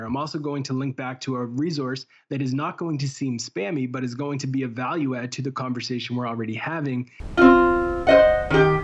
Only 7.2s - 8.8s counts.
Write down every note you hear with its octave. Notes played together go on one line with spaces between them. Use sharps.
C4 F4
C5 D#5 F#5
D#3 G4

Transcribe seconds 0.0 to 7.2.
I'm also going to link back to a resource that is not going to seem spammy, but is going to be a value add to the conversation we're already having.